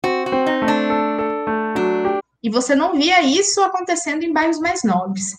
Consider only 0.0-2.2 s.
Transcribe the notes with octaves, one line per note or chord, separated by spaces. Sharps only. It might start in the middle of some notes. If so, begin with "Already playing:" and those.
C4 F#4
F#4
C4
D#4
A3
D4
A4
A4
A3
F#3 D4
G4